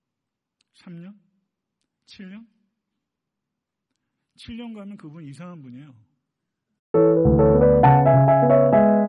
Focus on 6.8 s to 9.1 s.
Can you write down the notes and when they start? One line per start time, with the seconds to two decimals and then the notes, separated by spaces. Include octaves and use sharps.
6.94 E3 A4 C#5
7.16 B4
7.25 D2
7.39 A4 C#5
7.54 B3
7.61 B4 D5
7.83 C#3 F#5 A5
8.06 E5 G#5
8.14 C#3
8.28 E5 G#5
8.42 B3
8.50 C#5 E5
8.72 G#3 E5 G#5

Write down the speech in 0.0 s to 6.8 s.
3년? 7년? 7년 가면 그분 이상한 분이에요.